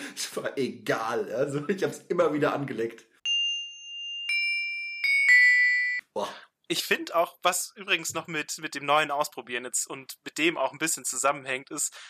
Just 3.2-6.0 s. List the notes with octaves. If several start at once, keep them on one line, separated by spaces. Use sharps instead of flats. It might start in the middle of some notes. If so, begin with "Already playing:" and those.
F7
D7
C#7
B6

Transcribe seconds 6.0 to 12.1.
Boah. Ich finde auch, was übrigens noch mit, mit dem neuen Ausprobieren jetzt und mit dem auch ein bisschen zusammenhängt, ist,